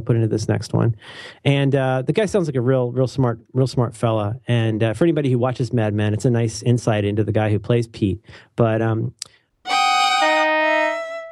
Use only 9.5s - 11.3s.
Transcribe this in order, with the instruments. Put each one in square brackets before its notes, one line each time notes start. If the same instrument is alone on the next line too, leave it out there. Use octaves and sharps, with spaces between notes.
[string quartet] F#5 G5 D#6
[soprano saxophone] D#4
[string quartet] E5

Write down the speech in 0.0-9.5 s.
I'll put it into this next one. And uh, the guy sounds like a real, real smart, real smart fella. And uh, for anybody who watches Mad Men, it's a nice insight into the guy who plays Pete. But um,